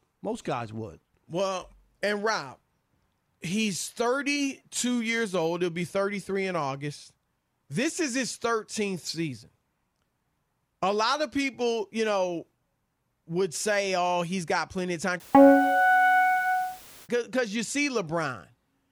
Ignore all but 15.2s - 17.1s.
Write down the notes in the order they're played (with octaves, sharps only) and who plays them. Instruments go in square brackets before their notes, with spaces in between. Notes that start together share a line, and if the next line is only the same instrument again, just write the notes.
[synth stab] C#4 [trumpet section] F#5